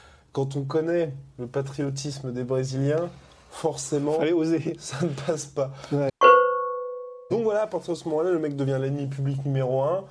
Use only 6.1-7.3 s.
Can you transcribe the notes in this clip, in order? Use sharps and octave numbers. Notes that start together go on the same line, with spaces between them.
B4 C5 C#6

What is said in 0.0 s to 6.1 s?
Quand on connaît le patriotisme des Brésiliens, forcément, Fallait oser. ça ne passe pas. Ouais.